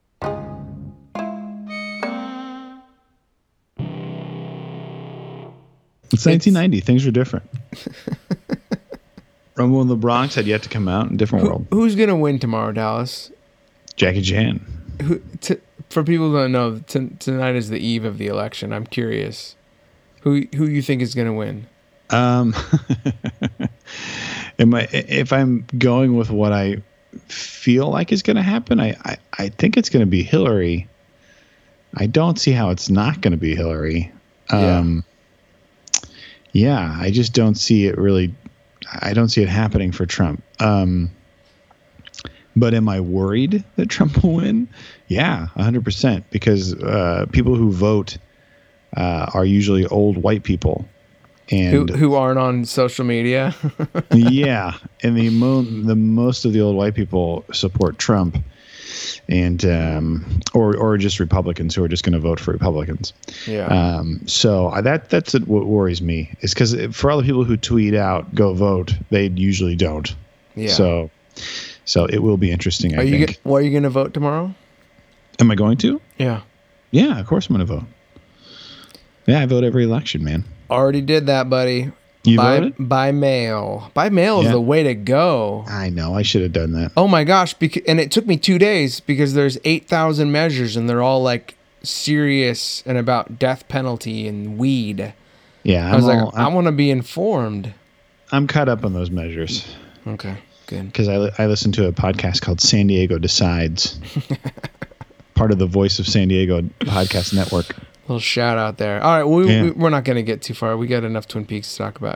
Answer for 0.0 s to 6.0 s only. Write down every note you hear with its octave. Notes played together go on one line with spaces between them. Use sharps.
G1 C#2 F#2 F3 D#4 G#4
G#3 E4 F4
D#5 C#7
A#3 C4 D5
C3 E3 G3 D4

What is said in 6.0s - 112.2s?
It's 1990. Things are different. Rumble in the Bronx had yet to come out in a different Who, world. who's gonna win tomorrow, Dallas? Jackie Chan. who, t- for people who don't know, t- tonight is the eve of the election. I'm curious, who who you think is going to win? Um, am I, if I'm going with what I feel like is going to happen, I, I, I think it's going to be Hillary. I don't see how it's not going to be Hillary. Yeah. Um, yeah, I just don't see it really. I don't see it happening for Trump. Um, but am I worried that Trump will win? Yeah, 100%. Because uh, people who vote uh, are usually old white people. Who And who aren't on social media? yeah, and the mo- the most of the old white people support Trump, and um, or or just Republicans who are just going to vote for Republicans. yeah, Um, so I, that that's what worries me is because for all the people who tweet out "Go vote," they usually don't. yeah. So so it will be interesting. I are you? think. Get, well, are you going to vote tomorrow? Am I going to? Yeah, Yeah, of course I'm going to vote. Yeah, I vote every election, man. already did that, buddy. You by voted? by mail. By mail is the way to go. I know. I should have done that. Oh my gosh! Because and it took me two days because there's eight thousand measures and they're all like serious and about death penalty and weed. Yeah, I was I'm like, all- I I'm, want to be informed. I'm caught up on those measures. Okay, good. because I, li- I listen to a podcast called San Diego Decides, part of the Voice of San Diego podcast network. Little shout out there. All right, we, Yeah. we we're not gonna get too far. We got enough Twin Peaks to talk about.